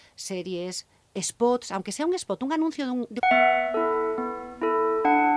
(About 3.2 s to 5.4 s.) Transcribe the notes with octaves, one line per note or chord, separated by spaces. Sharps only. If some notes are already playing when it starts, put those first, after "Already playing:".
F#5
B3 E5
E4 A4
B3
E4 A4
D4 F#5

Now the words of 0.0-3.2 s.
series, spots, aunque sea un spot, un anuncio de